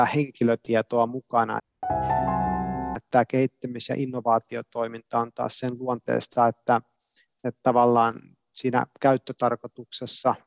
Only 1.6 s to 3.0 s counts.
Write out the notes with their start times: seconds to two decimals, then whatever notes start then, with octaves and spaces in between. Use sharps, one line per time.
1.83 F#5
1.90 C2 E5 G#5
2.09 F#5 A5
2.18 C3 F#3
2.27 G#5 C6
2.46 C2
2.75 C3 F#3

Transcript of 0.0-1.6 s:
henkilötietoa mukana,